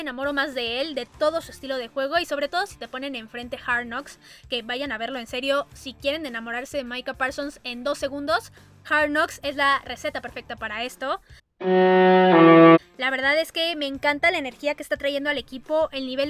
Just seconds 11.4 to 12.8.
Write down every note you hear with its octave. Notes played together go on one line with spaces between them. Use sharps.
F#3
E3